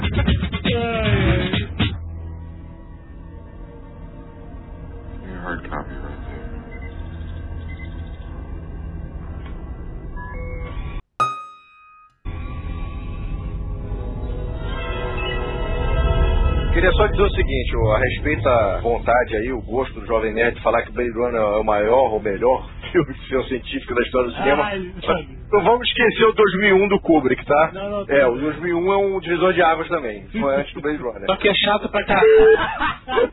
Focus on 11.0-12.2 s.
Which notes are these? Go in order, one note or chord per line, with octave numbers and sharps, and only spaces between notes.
D#6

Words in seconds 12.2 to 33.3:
Queria só dizer o seguinte, ó, a respeito da vontade aí, o gosto do Jovem Nerd de falar que Blade Runner é o maior ou melhor filme de ficção científica da história do cinema. Ai, Não vamos esquecer o 2001 do Kubrick, tá? Não, não, é, o 2001 é um divisor de águas também. Foi antes do Blade Runner. Só que é chato pra caralho.